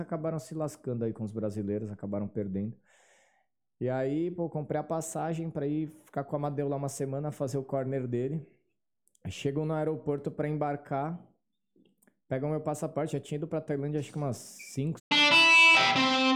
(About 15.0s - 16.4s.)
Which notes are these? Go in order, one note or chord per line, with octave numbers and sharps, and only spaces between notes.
D4
E4
E5 G5
C4